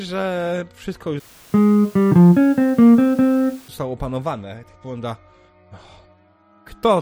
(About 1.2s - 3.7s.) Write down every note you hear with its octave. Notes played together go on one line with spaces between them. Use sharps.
G#3
G3
D#3
F3
C#4
C4
A#3
C4
C4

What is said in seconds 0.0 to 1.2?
że wszystko już